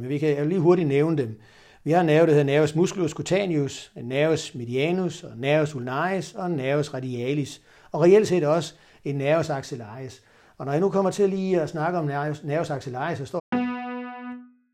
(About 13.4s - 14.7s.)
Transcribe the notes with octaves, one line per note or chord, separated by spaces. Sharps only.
B3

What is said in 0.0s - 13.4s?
men vi kan, jeg vil lige hurtigt nævne dem. Vi har en nerve, der hedder nervus musculus cutaneus, en nervus medianus, og nervus ulnaris og en nervus radialis. Og reelt set også en nervus axillaris. Og når jeg nu kommer til lige at snakke om nervus, nervus axillaris og står